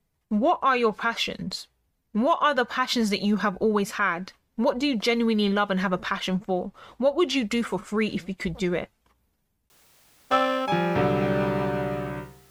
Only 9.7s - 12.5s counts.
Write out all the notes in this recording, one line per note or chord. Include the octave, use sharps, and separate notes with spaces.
C4 D5 G5 E6
F3 G3 G#5
C2 D3 F#3